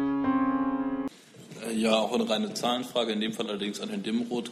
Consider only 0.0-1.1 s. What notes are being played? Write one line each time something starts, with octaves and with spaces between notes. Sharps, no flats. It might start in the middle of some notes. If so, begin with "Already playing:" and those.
Already playing: C#3 C#4
C4